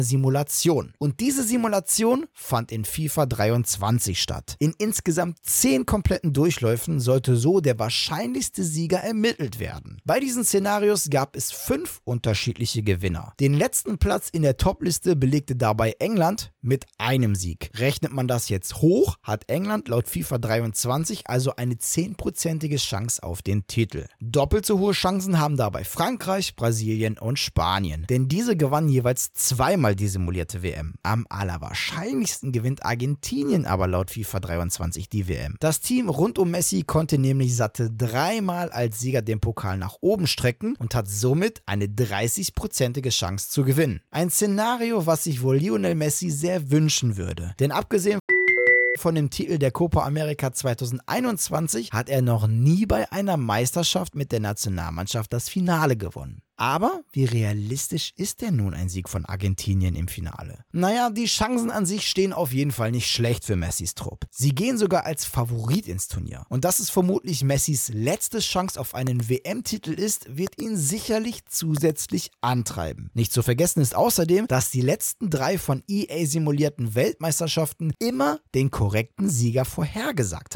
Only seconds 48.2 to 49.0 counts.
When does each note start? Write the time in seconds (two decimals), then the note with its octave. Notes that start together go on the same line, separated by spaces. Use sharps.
48.29 F#4 B6
48.48 C7
48.57 B4
48.67 B6